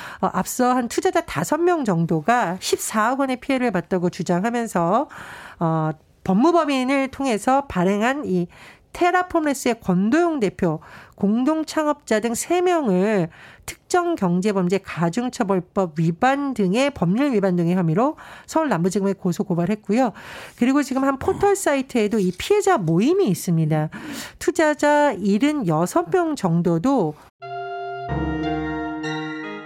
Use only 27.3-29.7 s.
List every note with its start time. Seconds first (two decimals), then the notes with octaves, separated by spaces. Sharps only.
27.42 C3 F5
28.09 C#2 D3 E3 D#4 A#4
28.43 D#3 F5
29.03 D#3 A#4 F6 A#6 B6
29.43 G#3 G#4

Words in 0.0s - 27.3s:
어, 앞서 한 투자자 5명 정도가 14억 원의 피해를 봤다고 주장하면서 어 법무법인을 통해서 발행한 이 테라폼레스의 권도용 대표, 공동 창업자 등 3명을 특정 경제범죄 가중처벌법 위반 등의 법률 위반 등의 혐의로 서울 남부지검에 고소 고발했고요. 그리고 지금 한 포털 사이트에도 이 피해자 모임이 있습니다. 투자자 76명 정도도